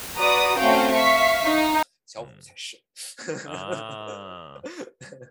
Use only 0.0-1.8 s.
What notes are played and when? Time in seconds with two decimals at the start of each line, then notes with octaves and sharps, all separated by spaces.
0.18 F#4 B4 D5 A#5 D#6
0.57 A3 C4 C#4 F#4 F5 G5
0.92 E5 F5 C#6 B6
1.45 D#4